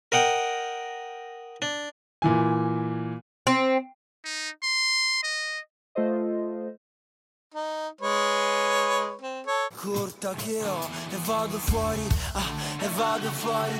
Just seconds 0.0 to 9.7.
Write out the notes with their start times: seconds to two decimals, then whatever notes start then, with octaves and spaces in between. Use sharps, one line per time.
0.12 A#4 D#5 F#5 G5
1.62 D4
2.22 A#2 E3 G#5
3.47 C4
4.25 D#4
4.63 C6
5.23 D#5
5.95 A3 F4 A4 C5 D#5
7.54 D#4
8.01 G#3 B4 C#5
9.22 C4
9.47 A4 C#5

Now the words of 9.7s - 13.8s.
corta che ho e vado fuori, ah, e vado fuori